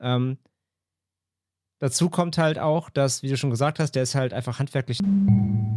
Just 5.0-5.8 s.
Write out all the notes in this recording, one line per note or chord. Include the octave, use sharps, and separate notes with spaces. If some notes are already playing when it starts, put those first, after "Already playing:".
Already playing: G3
A2